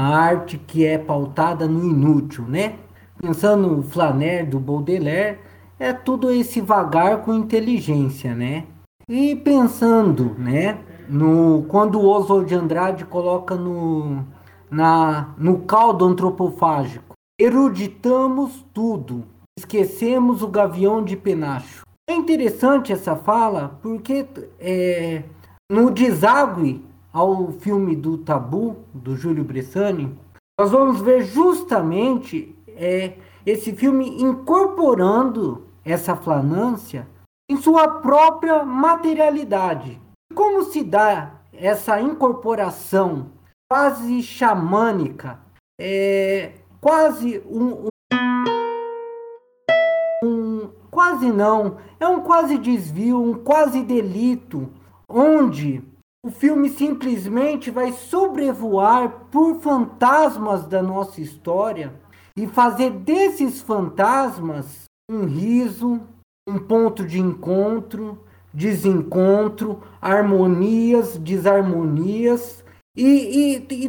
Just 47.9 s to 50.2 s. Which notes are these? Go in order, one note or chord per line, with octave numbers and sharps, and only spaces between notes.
B3
A#4
E5